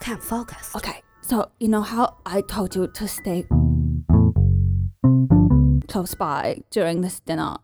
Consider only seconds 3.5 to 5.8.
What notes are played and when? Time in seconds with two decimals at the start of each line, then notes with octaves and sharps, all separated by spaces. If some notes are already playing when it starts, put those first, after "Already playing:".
3.51 D#2 B2
4.10 E2 A2
4.36 F#1
5.04 C3 C4
5.30 G1 F3 D4
5.50 C#2 B3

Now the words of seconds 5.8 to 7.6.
close by during this dinner